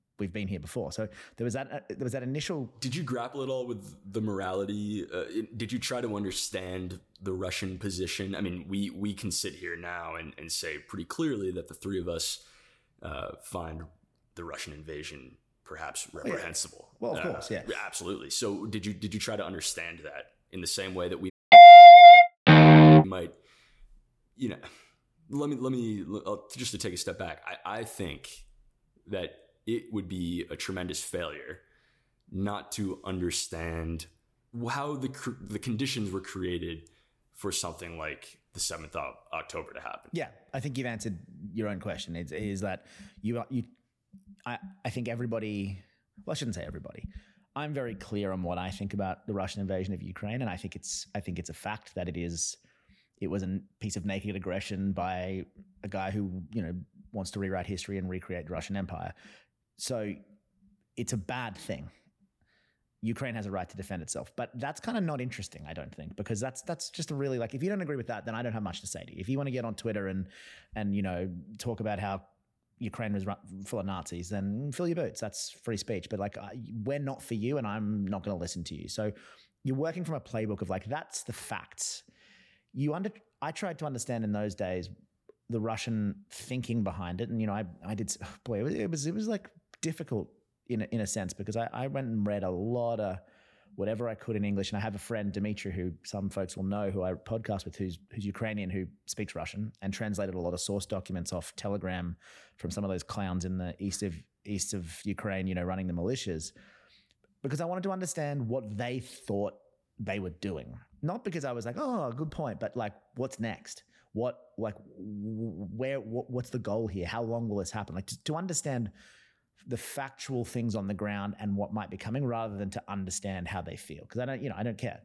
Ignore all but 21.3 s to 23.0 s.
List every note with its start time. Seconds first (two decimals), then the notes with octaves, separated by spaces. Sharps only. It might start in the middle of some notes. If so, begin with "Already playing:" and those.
21.53 F5
22.48 D#2